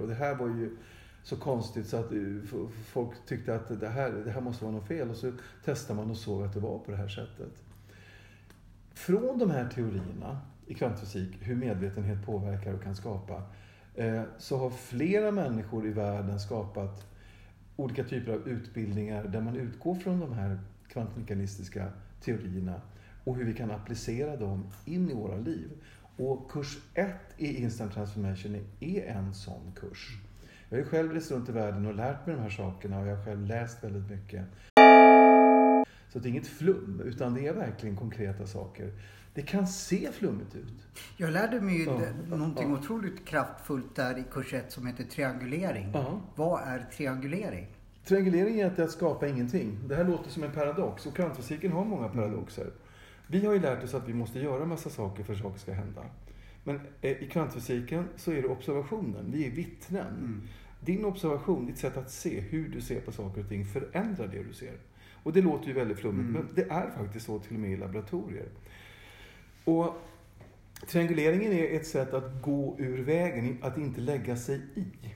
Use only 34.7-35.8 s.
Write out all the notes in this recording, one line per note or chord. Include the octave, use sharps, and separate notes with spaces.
C4 A4 D#5 E5 G#5 D7